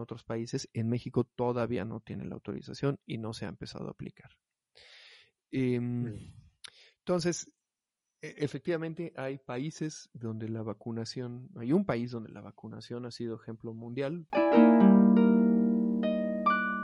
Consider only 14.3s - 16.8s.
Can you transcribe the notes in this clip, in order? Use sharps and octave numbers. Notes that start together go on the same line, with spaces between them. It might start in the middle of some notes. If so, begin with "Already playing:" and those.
E4 D5 G#5
A#3 D#4 E4 A#4 E5
G3
A#4
D#5
D6 F#6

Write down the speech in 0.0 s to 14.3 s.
otros países, en México todavía no tiene la autorización y no se ha empezado a aplicar. Em, entonces, efectivamente hay países donde la vacunación, hay un país donde la vacunación ha sido ejemplo mundial